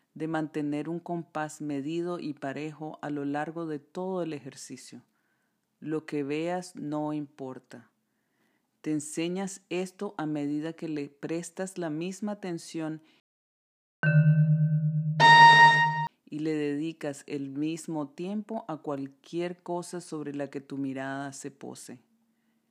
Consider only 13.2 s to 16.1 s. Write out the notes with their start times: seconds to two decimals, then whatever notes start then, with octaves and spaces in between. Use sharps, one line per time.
14.03 D3 D#3
15.21 A#5